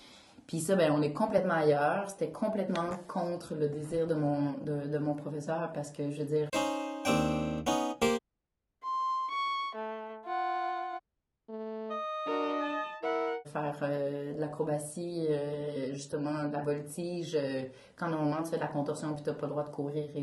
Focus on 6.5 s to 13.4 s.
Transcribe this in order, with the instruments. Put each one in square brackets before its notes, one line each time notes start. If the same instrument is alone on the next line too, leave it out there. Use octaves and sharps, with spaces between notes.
[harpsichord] C#4 D#4 C5
D#2 C4 D4 G5
B3 C#4 D#4
A#3 G4 A#4 C5
[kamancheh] C6
C#6
A3
F4 F#5
[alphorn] A3
[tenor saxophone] D#5
[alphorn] D4 [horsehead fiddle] F#4 A#4
[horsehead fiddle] A5
[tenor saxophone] E4 [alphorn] A#4 [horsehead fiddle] F#5